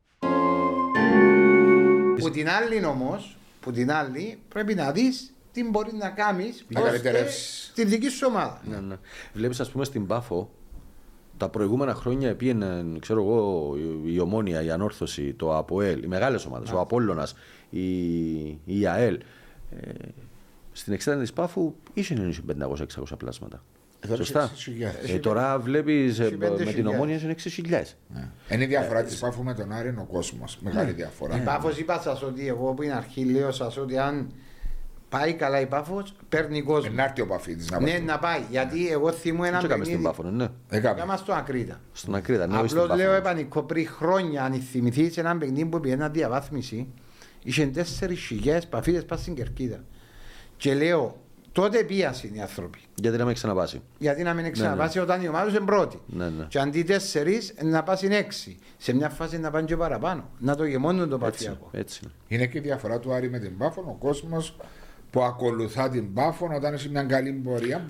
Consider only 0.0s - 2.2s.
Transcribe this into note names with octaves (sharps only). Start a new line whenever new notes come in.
F2 C#4 C6
C#2 A3 A#3 G4 A6
G#3 F#4